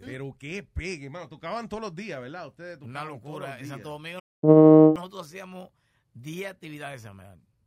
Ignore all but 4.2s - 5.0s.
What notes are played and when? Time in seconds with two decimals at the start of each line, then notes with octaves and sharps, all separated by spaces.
4.44 D#3